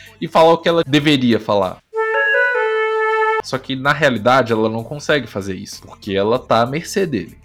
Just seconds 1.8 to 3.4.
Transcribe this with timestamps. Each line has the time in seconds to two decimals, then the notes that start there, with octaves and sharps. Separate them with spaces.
1.94 A4
2.14 C#5
2.34 B4
2.55 A4